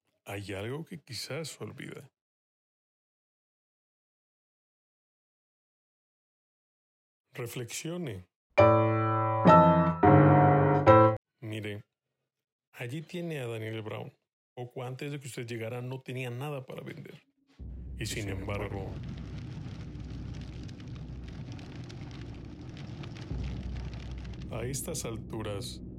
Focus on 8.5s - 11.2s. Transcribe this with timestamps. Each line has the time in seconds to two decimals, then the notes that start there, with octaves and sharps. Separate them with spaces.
8.58 A2 D5 D7
9.45 F2 E3 D#5 A5 E6
10.03 G1 G#2
10.87 A2 C5